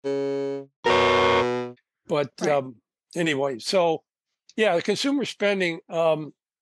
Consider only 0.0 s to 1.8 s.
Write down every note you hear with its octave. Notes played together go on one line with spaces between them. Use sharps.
C#3
B2 A#4 C#5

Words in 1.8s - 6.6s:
But right. um, anyway, so yeah, the consumer spending um,